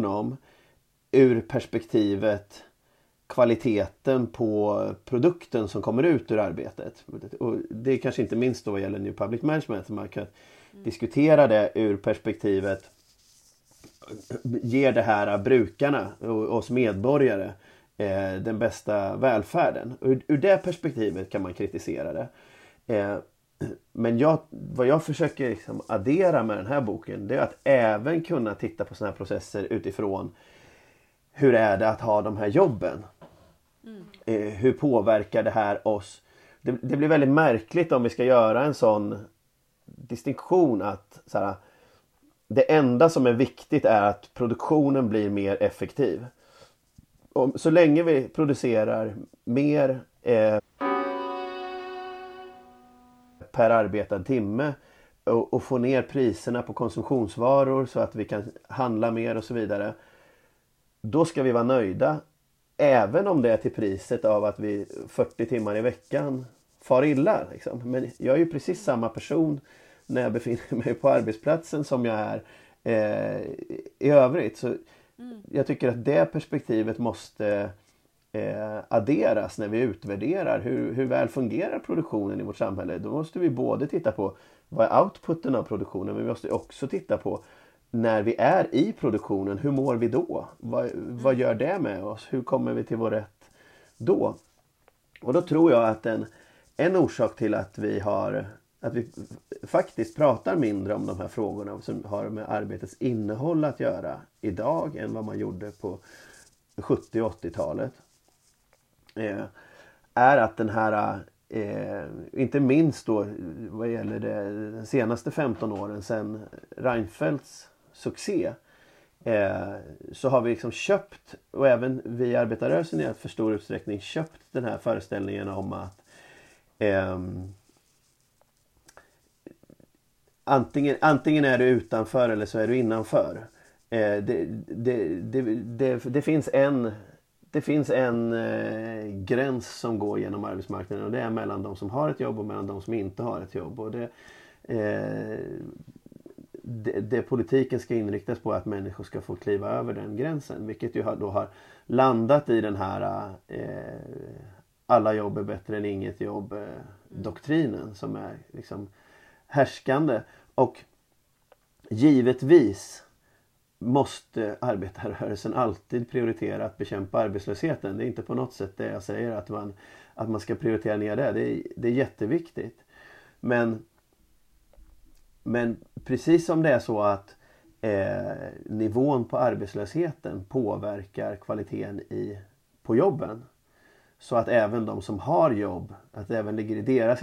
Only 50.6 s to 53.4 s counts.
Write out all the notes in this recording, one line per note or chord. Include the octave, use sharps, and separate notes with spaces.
B3 C#4 F#4 G4 G5